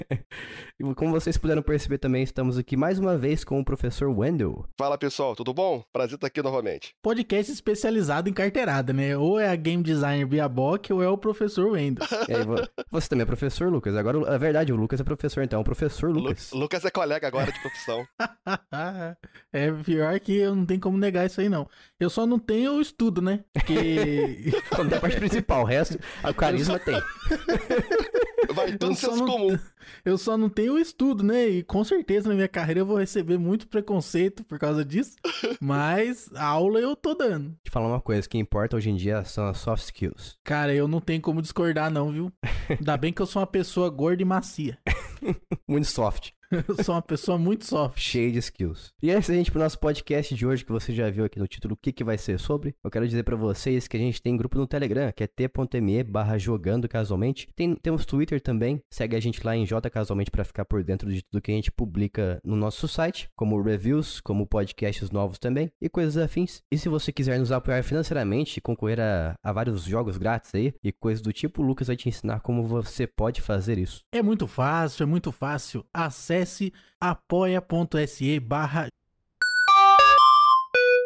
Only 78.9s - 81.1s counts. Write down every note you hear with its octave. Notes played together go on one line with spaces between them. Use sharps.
F#6
G5 D6
C#5
C6
B4